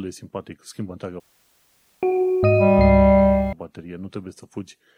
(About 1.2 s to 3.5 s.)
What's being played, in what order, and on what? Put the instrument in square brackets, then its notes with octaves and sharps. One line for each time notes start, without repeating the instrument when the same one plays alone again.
[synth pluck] F#4
G#2 D#5 D#7
[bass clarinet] G3
[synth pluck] C#2 G#2 C7